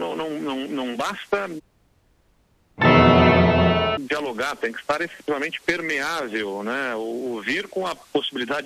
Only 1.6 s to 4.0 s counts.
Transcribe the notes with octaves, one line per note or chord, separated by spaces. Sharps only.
E1 F2 B2 D#3 F#3 A4 E5 A6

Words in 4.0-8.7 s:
dialogar, tem que estar efetivamente permeável, né? Ouvir com a possibilidade